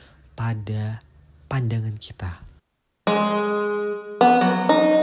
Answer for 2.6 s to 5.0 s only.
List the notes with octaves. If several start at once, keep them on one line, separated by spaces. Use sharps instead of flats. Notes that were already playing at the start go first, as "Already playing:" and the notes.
G#3
B3
F#3
D#4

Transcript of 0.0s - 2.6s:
pada pandangan kita.